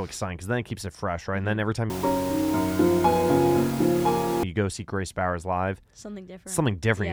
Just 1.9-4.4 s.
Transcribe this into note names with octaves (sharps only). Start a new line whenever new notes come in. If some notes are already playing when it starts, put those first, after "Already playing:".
Already playing: F#2 C#3 F#3
C#4 A#5
D#3
F#2
F3
B3 G#5
C#3
D#2
F3
A#3 G#5